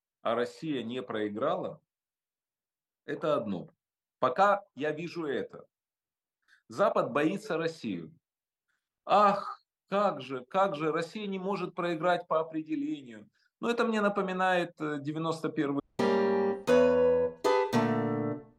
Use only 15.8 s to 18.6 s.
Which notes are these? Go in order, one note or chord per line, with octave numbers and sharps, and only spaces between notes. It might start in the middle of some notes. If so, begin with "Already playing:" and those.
G#2 G3 A#3 C#4 G4
E2 B4 C#5
G4 G#4 B4 A5
A#2 D3 A3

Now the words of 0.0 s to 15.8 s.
а Россия не проиграла, это одно. Пока я вижу это. Запад боится Россию. Ах, как же, как же, Россия не может проиграть по определению. Но это мне напоминает 91